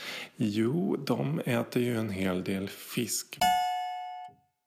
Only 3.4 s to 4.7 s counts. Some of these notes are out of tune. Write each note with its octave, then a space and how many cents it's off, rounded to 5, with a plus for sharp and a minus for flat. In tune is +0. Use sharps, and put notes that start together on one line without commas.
F#5 -30 A5 -25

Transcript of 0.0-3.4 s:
Jo, de äter ju en hel del fisk.